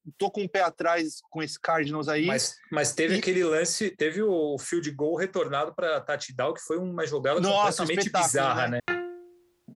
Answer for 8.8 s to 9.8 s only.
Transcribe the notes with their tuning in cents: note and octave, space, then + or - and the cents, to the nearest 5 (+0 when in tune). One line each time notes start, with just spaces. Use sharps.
F4 +10